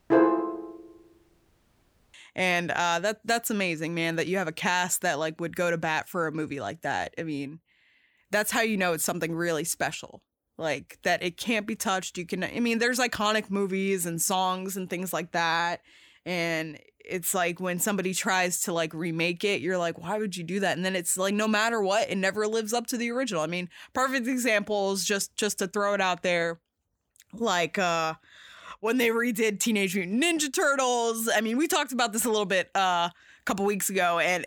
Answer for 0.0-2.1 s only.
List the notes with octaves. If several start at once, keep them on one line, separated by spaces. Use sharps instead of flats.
E4 F4 G#4 A4 C5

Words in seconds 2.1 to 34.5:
And uh that that's amazing, man, that you have a cast that like would go to bat for a movie like that. I mean, that's how you know it's something really special. Like that it can't be touched. You can I mean, there's iconic movies and songs and things like that. And it's like when somebody tries to like remake it, you're like, why would you do that? And then it's like no matter what, it never lives up to the original. I mean, perfect examples, just just to throw it out there, like uh when they redid Teenage Mutant Ninja Turtles. I mean, we talked about this a little bit uh a couple weeks ago, and